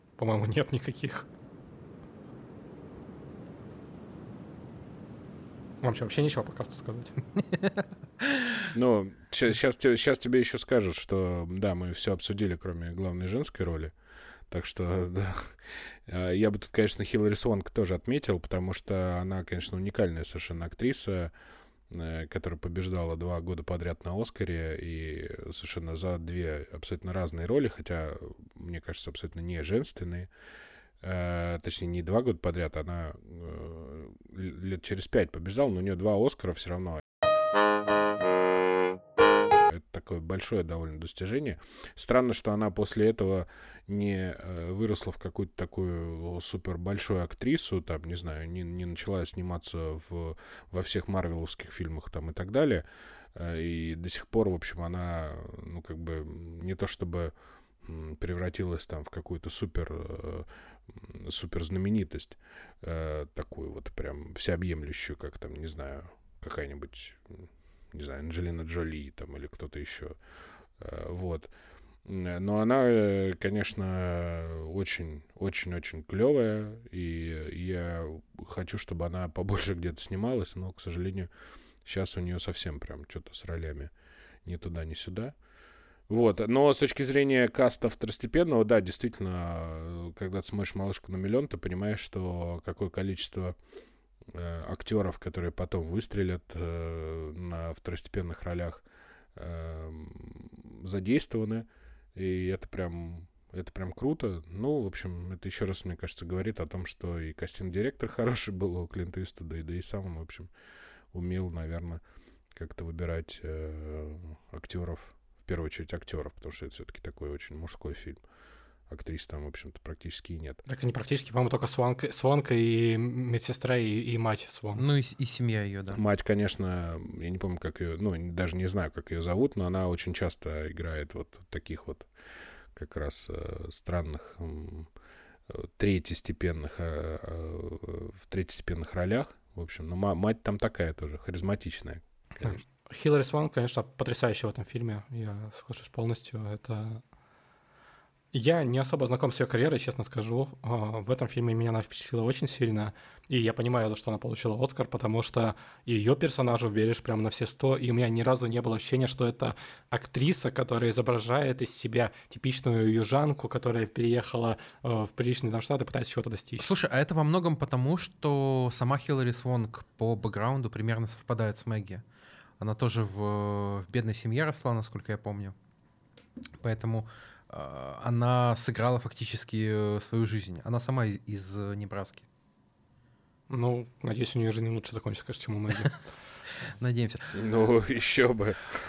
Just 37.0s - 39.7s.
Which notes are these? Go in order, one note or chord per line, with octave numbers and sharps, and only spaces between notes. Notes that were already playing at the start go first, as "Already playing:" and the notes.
D#5
G#2
G#2 D#5
F#2 D#5
G#2 A#4
G#4